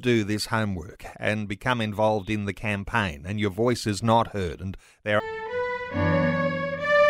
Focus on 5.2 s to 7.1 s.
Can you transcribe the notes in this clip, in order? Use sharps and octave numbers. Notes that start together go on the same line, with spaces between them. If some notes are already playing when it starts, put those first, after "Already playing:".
Already playing: A4
B4
F#2 E3 B3 D4 C#5
D5